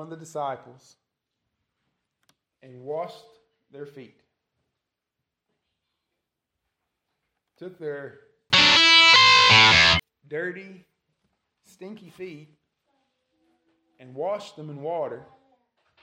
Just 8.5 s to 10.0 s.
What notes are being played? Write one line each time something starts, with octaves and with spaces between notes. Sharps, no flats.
F#3 D4
E4
B4 C6
A2
E2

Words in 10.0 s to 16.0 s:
dirty, stinky feet and washed them in water